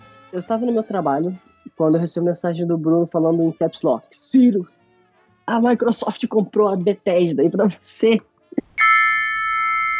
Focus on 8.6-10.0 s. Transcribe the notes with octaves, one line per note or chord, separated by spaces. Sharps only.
E6 A6 C7 C#7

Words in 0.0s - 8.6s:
eu estava no meu trabalho quando eu recebi mensagem do Bruno falando em caps lock. Ciro, a Microsoft comprou a Bethesda. E para você,